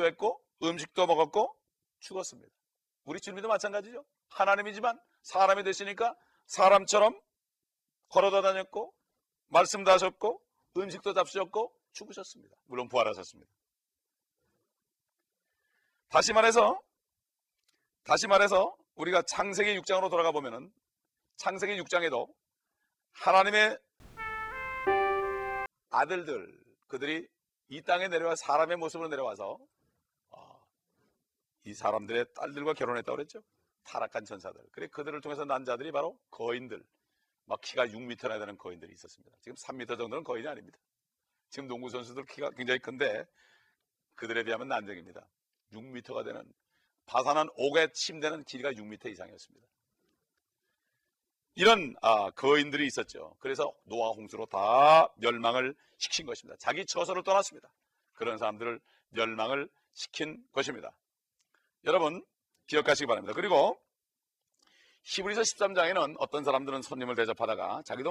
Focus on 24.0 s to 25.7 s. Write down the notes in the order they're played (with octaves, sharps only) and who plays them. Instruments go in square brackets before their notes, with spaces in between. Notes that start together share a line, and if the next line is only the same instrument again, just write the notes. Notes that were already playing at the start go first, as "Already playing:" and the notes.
[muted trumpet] A4
C5
[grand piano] G4 [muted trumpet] D5
[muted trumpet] C5